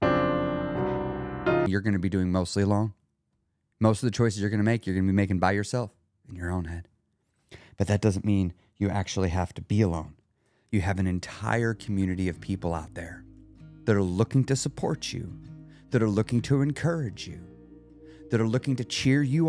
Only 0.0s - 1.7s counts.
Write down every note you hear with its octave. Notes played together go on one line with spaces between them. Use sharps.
F#1 F2 C#3 F3 C4 D4
C2 B2
C#3 F3 D#4 F4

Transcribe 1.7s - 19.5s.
you're going to be doing mostly alone. Most of the choices you're going to make, you're going to be making by yourself in your own head. But that doesn't mean you actually have to be alone. You have an entire community of people out there that are looking to support you, that are looking to encourage you, that are looking to cheer you